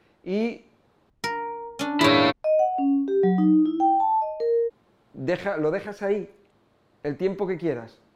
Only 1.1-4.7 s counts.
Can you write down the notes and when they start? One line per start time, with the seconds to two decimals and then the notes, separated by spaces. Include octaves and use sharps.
1.24 A#4
1.79 C#4 D4
2.01 E2 A#2 E4 C#5
2.44 D#5
2.59 F#5
2.78 C#4
3.08 G4
3.23 F#3
3.38 D#4
3.66 E4
3.80 G5
4.00 A5
4.22 D#5
4.40 A#4